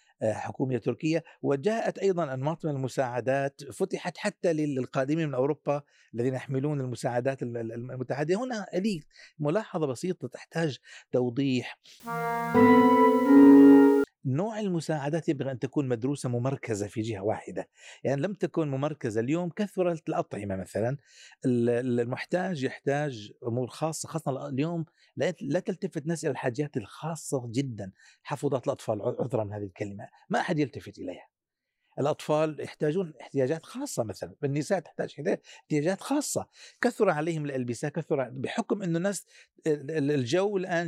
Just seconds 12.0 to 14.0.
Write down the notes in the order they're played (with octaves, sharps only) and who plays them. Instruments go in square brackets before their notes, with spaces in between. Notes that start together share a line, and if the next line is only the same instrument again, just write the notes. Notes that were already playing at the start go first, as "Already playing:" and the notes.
[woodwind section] E3 A#3
[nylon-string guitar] B3 C4 [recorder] A4 [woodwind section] B5
[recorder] C#4 [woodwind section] G#4 A#4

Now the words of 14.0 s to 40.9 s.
نوع المساعدات ينبغي أن تكون مدروسة ممركزة في جهة واحدة. يعني لم تكن ممركزة اليوم كثرت الأطعمة مثلا. ال- ال- المحتاج يحتاج أمور خاصة خاصة اليوم لا تلتفت الناس إلى الحاجات الخاصة جدا. حفظات الأطفال عذرا من هذه الكلمة. ما أحد يلتفت إليها. الأطفال يحتاجون احتياجات خاصة مثلا النساء تحتاج احتياجات خاصة. كثر عليهم الألبسة كثر بحكم أنه الناس ال- ال- الجو الآن